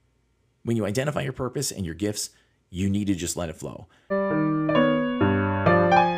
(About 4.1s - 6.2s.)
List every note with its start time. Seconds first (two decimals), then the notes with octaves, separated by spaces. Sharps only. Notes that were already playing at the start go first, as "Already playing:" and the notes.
Already playing: G3 D5
4.30 D#3
4.69 D5
4.75 B3 C#5
5.21 G2
5.66 F3 D5
5.91 G5
5.96 G#5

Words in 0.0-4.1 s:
When you identify your purpose and your gifts, you need to just let it flow.